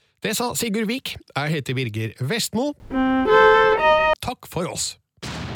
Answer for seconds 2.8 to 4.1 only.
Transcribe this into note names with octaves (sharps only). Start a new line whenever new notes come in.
C4
A4 C5
D#5 A#5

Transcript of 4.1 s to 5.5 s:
Takk for oss.